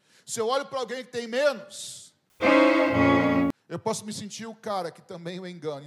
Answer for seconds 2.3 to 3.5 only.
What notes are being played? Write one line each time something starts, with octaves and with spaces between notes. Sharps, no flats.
C#4 D#4 E4 C5
F2 A#2 C#4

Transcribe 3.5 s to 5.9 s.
eu posso me sentir o cara que também o engano.